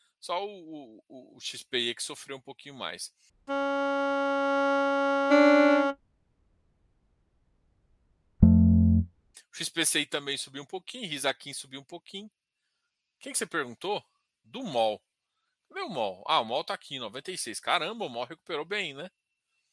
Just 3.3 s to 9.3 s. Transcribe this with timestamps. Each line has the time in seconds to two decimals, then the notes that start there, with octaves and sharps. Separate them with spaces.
3.49 C#4
5.31 D4
8.42 F2 F3 A3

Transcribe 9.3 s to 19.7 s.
O XPCI também subiu um pouquinho, Risaquim subiu um pouquinho. Quem que você perguntou? Do MOL. Cadê o MOL? Ah, o MOL tá aqui, 96. Caramba, o MOL recuperou bem, né?